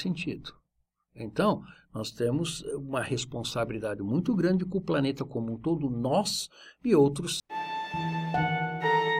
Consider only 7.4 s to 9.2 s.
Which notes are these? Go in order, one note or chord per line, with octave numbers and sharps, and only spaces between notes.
A5
E3
D#3 F#5
A4 A#5